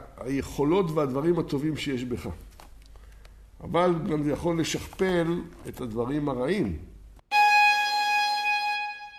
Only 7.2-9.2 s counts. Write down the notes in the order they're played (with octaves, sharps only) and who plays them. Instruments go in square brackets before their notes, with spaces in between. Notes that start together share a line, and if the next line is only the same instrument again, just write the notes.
[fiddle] G#5